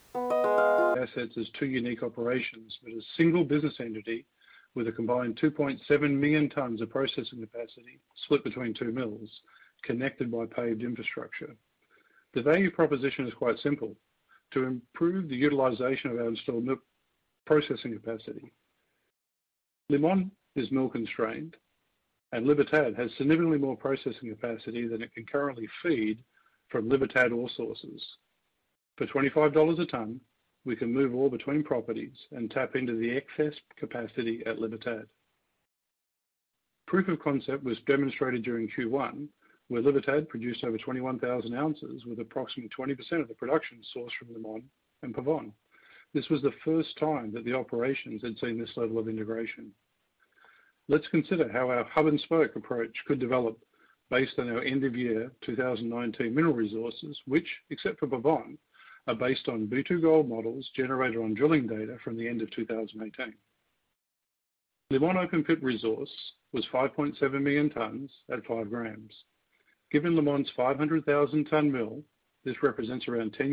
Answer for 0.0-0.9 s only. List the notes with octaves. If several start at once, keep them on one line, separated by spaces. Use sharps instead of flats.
B3
D#5
G#3
F5
F4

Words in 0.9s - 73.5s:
assets as two unique operations, but as a single business entity with a combined 2.7 million tons of processing capacity split between two mills, connected by paved infrastructure. The value proposition is quite simple: to improve the utilization of our installed processing capacity. Limón is mill-constrained, and Libertad has significantly more processing capacity than it can currently feed from Libertad ore sources. For $25 a ton, we can move ore between properties and tap into the excess capacity at Libertad. Proof of concept was demonstrated during Q1, where Libertad produced over 21,000 ounces with approximately 20% of the production sourced from Limón and Pavón. This was the first time that the operations had seen this level of integration. Let's consider how our hub-and-spoke approach could develop based on our end-of-year 2019 mineral resources, which, except for Pavón, are based on B2Gold models generated on drilling data from the end of 2018. Limón open pit resource was 5.7 million tons at 5 grams. Given Limón's 500,000-ton mill, this represents around 10